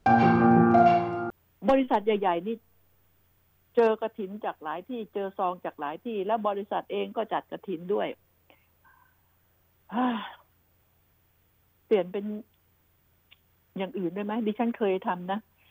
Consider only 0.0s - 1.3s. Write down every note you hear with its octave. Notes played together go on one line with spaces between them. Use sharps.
A#2 G5
F3
A#2
F3
F5